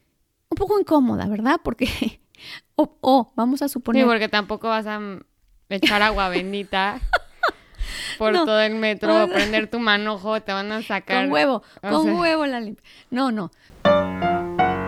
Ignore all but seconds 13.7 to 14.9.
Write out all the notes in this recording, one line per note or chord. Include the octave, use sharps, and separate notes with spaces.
F#2 D5
F3 F5
F#1 F#5